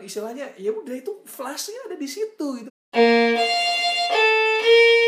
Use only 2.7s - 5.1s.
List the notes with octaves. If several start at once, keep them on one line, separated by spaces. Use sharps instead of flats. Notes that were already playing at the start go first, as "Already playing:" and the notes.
A#3
F5
A4
A#4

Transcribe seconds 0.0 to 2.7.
Istilahnya ya udah itu flashnya ada di situ gitu.